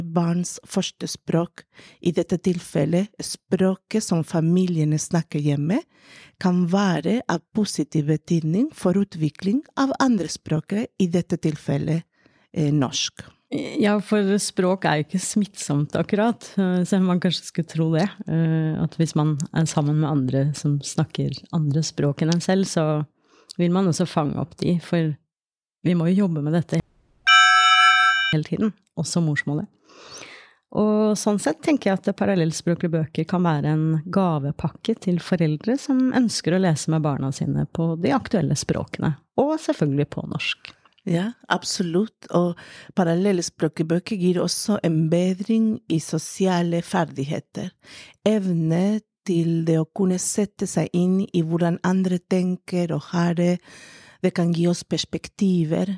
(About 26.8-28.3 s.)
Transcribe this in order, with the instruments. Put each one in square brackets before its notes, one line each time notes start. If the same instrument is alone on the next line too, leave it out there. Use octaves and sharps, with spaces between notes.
[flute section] F#5 E6 G#6 [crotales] G6 D7 F#7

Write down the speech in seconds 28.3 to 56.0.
hele tiden, også morsmålet. Og sånn sett tenker jeg at parallellspråklige bøker kan være en gavepakke til foreldre som ønsker å lese med barna sine på de aktuelle språkene. Og selvfølgelig på norsk. Ja, absolutt. Og parallellspråkbøker gir også en bedring i sosiale ferdigheter. Evne til det å kunne sette seg inn i hvordan andre tenker og har det. Det kan gi oss perspektiver,